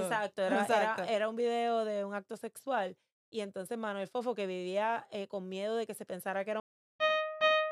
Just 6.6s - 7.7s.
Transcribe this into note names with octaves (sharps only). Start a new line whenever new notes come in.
D#5
D#5